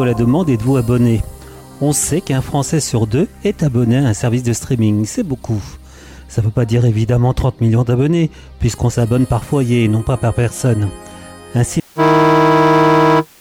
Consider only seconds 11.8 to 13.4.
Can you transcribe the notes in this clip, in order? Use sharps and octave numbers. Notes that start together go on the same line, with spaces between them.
D#3 E4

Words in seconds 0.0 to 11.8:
à la demande êtes-vous abonné? On sait qu'un Français sur deux est abonné à un service de streaming, c'est beaucoup. Ça ne veut pas dire évidemment 30 millions d'abonnés, puisqu'on s'abonne par foyer et non pas par personne. Ainsi,